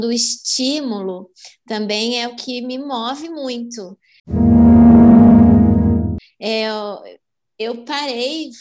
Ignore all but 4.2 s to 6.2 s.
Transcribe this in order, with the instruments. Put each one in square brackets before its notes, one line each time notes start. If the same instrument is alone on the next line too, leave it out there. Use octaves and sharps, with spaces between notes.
[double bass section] G#1 E2 G2 E3 G#3 A#3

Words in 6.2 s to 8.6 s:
É, eu parei